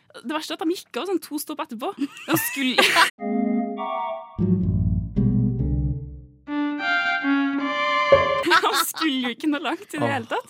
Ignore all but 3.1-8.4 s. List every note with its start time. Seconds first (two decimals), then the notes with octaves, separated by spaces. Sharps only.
3.20 G#3 A#3 C4 G#4 D#5 F5
3.78 E5 F#5 G5 A#5 C#6 D6
4.38 G#2 F3 F#3
4.61 A1 F#2
5.16 A#1 B2 G3 G#3
5.59 C2 D3
6.48 D4
6.80 F5 G5
7.23 C#4
7.63 D5 C6
8.12 C#5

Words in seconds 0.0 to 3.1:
det verste er at de gikk av sånn to stopp etterpå. De skulle,